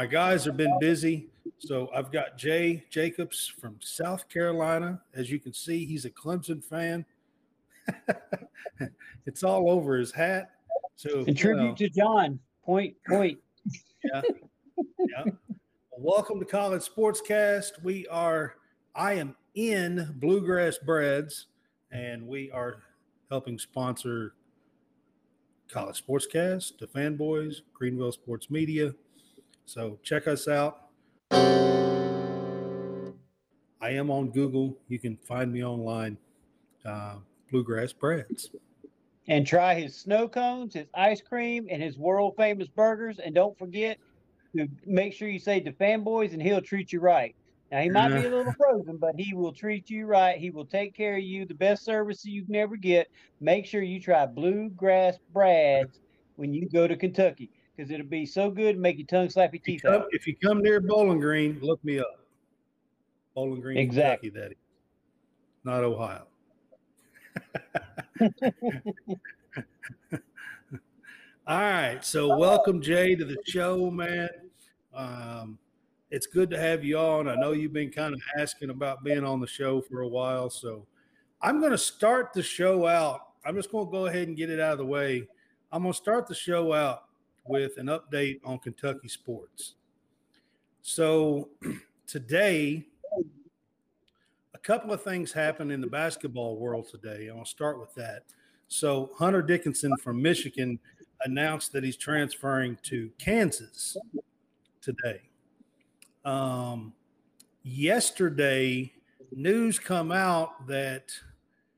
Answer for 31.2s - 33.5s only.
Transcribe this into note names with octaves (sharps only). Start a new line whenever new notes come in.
F#2 C3 F#3 G4 A4 F#5